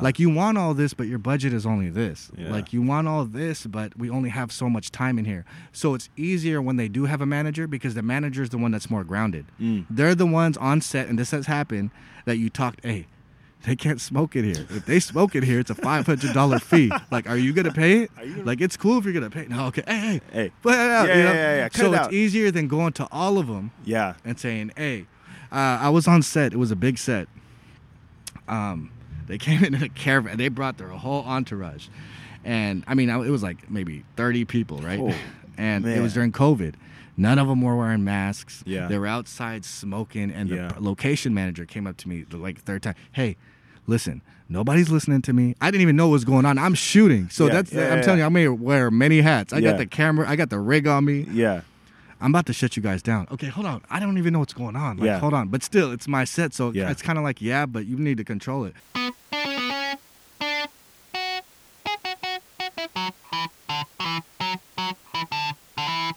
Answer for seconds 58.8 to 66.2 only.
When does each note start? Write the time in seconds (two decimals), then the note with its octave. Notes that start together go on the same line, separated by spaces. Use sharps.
58.96 B3
59.33 D4
59.45 C#4
59.57 B3
59.70 C#4
60.41 D4
61.15 F#4
61.87 G#4
62.05 F#4
62.23 F#4
62.60 F#4
62.78 E4
62.96 F#3
63.33 E3
63.69 D3
64.00 F#3
64.06 E3
64.41 F#3
64.78 F#3
65.14 E3
65.32 D3
65.78 D3
65.87 E3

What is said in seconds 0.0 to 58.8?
Like you want all this, but your budget is only this. Yeah. Like you want all this, but we only have so much time in here. So it's easier when they do have a manager because the manager is the one that's more grounded. Mm. They're the ones on set, and this has happened that you talked. Hey, they can't smoke it here. If they smoke it here, it's a five hundred dollar fee. Like, are you gonna pay it? Gonna- Like, it's cool if you're gonna pay. it. No, okay. Hey, hey, Hey. put it out. Yeah, you know? yeah, yeah, yeah. Cut So it it's easier than going to all of them Yeah. and saying, "Hey, uh, I was on set. It was a big set. Um, they came in in a caravan. They brought their whole entourage, and I mean, it was like maybe thirty people, right? Oh, and it was during COVID. None of them were wearing masks. Yeah. they were outside smoking, and the Yeah. location manager came up to me the, like third time. Hey. Listen, nobody's listening to me. I didn't even know what was going on. I'm shooting, so Yeah, that's. yeah, I'm yeah, telling you, I may wear many hats. I got the camera. I got the rig on me. Yeah. I'm about to shut you guys down. Okay, hold on. I don't even know what's going on. Like, Yeah. hold on. But still, it's my set, so Yeah. it's kind of like, yeah, but you need to control it.